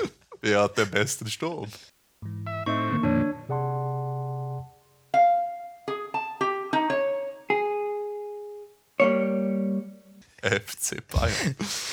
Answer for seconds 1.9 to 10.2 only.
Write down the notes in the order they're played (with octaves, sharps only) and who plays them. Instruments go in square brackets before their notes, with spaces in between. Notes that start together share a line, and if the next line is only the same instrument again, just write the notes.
[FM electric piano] G#2 E3
[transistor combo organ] E5
[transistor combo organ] A2 C4 [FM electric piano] D#4 D#5 E5 [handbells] C#6
[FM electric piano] D3 D#3 A#3
[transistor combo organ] F2 A#2 [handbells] D4 C#5
[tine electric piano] C3 G#4 D5 F#5 A5 C6
[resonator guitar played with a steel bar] F5
G#4
A5
G4
D#4
C#5
[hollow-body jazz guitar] G#4
G3 A#3 C#5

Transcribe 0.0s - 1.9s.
Wer hat den besten Sturm?